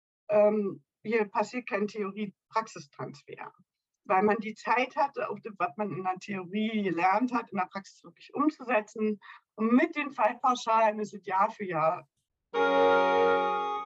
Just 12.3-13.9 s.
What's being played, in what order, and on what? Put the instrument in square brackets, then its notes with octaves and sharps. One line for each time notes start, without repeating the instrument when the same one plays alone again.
[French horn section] F#3 C#4 [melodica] G#4 C#6 D#6 [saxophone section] A#4